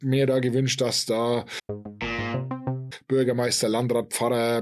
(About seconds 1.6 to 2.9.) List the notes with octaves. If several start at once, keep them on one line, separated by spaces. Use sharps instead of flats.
G#2
G#2
G#1 A#2
G#2
C3
C4
C3